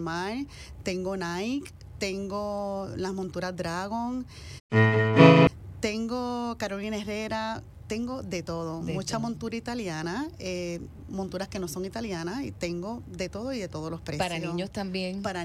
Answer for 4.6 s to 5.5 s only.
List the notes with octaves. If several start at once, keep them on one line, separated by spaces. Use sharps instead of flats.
A2
C#3 E3 A3